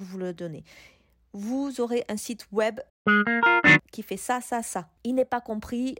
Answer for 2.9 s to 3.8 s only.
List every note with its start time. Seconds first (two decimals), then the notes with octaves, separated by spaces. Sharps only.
3.07 G#3
3.27 A#3
3.43 F4 A#4
3.64 D#3 F3 F#3 B3 D4